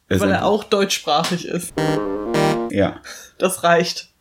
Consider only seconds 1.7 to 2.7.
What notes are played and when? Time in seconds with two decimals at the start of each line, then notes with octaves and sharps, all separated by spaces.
1.77 G2 D#3
1.87 G2
1.96 G#2
2.05 G2
2.15 G#2
2.26 A#2
2.34 D#3 G3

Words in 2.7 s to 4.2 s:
ja. Das reicht.